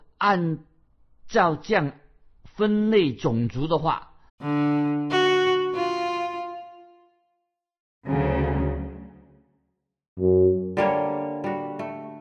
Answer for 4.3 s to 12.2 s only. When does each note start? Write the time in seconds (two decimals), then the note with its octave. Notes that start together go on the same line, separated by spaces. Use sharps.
4.42 D3
5.11 F#4
5.75 F4
8.08 D2 C#3 F#3
10.19 F#2
10.77 D3 G3 A#3 C#5
11.44 G3 F#4
11.79 A3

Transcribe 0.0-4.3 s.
按照这样分类种族的话，